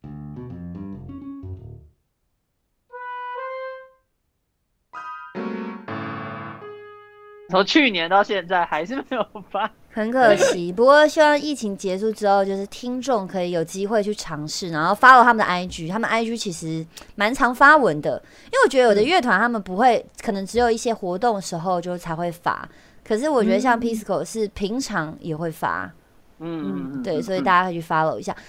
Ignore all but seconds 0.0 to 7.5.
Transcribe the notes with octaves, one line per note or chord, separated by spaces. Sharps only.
D2
B2
F2
G2
F1
C#4
C#4
F#2
D1
B4
C5
B5 D#6 F6 G6
F#3 G3 A3 A#3 C4
G1 A2 A3 C#4
G#4